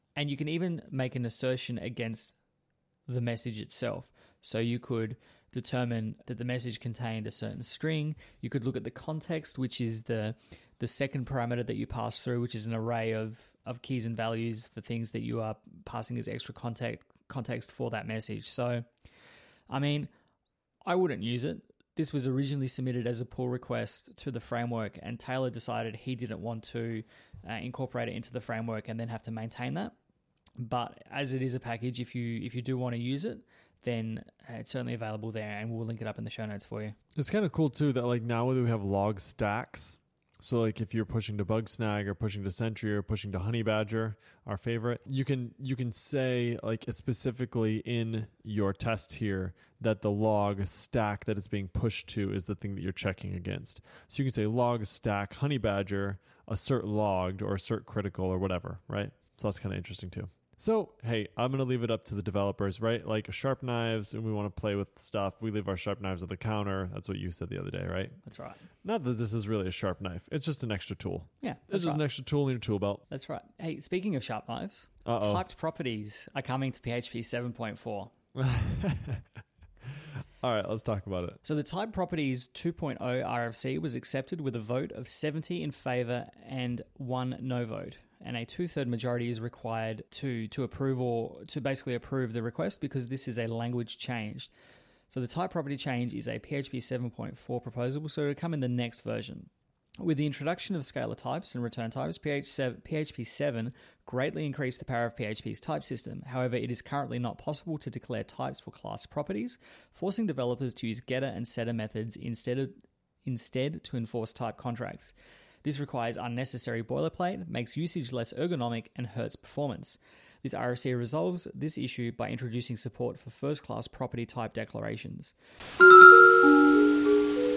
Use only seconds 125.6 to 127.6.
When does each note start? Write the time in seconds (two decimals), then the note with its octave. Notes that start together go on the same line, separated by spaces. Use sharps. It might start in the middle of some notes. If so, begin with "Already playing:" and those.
125.80 F#4 F6
125.90 E6
126.01 F6
126.12 A#4
126.43 D4
126.73 G#4
127.05 G#4
127.36 B4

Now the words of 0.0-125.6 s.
And you can even make an assertion against the message itself. So you could determine that the message contained a certain string. You could look at the context, which is the the second parameter that you pass through, which is an array of of keys and values for things that you are passing as extra context context for that message. So, I mean, I wouldn't use it. This was originally submitted as a pull request to the framework, and Taylor decided he didn't want to uh, incorporate it into the framework and then have to maintain that. But as it is a package, if you if you do want to use it, then uh, it's certainly available there, and we'll link it up in the show notes for you. It's kind of cool too that like now we have log stacks. So like if you're pushing to Bugsnag or pushing to Sentry or pushing to honey badger, our favorite, you can you can say like specifically in your test here that the log stack that it's being pushed to is the thing that you're checking against. So you can say log stack honey badger assert logged or assert critical or whatever, right? So that's kind of interesting too. So, hey, I'm going to leave it up to the developers, right? Like sharp knives, and we want to play with stuff. We leave our sharp knives at the counter. That's what you said the other day, right? That's right. Not that this is really a sharp knife. It's just an extra tool. Yeah, It's that's just right. an extra tool in your tool belt. That's right. Hey, speaking of sharp knives, Uh-oh. typed properties are coming to PHP 7.4. All right, let's talk about it. So the Type Properties 2.0 RFC was accepted with a vote of 70 in favor and one no vote. And a two-third majority is required to to approve or to basically approve the request because this is a language change. So the type property change is a PHP 7.4 proposal, so it'll come in the next version. With the introduction of scalar types and return types, PHP 7 greatly increased the power of PHP's type system. However, it is currently not possible to declare types for class properties, forcing developers to use getter and setter methods instead of instead to enforce type contracts. This requires unnecessary boilerplate, makes usage less ergonomic, and hurts performance. This RFC resolves this issue by introducing support for first class property type declarations.